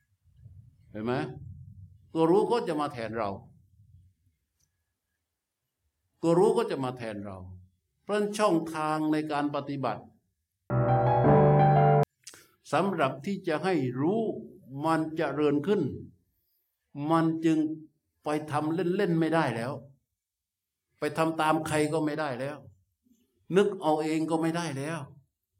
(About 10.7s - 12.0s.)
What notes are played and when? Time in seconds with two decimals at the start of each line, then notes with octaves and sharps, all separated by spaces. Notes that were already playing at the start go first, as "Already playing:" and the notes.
Already playing: C2 B2 G3
10.88 G5
11.07 G#5
11.24 D2 D3 G3
11.59 G5
11.76 F5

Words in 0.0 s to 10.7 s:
เห็นไหมตัวรู้ก็จะมาแทนเราตัวรู้ก็จะมาแทนเราเพราะช่องทางในการปฏิบัติ